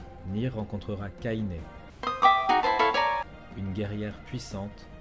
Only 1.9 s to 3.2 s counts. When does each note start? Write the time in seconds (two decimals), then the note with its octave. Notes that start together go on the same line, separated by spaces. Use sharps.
2.03 C5 D#6
2.22 E5 G5 D6 D#6
2.49 D#4 F#4 G#4
2.63 E4 F4 C5 A5
2.79 E4 A4 C#5 F5
2.94 C#5 D5 G#5 A#5